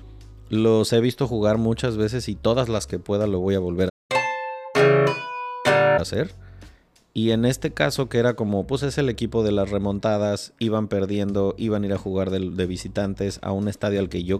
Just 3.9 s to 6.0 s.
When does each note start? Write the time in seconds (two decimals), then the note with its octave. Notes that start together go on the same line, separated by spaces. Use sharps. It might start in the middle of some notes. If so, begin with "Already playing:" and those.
4.11 C5 A5
4.75 C#3 E3 F3 G3
5.07 B4
5.65 A#2 D3 D#3 G3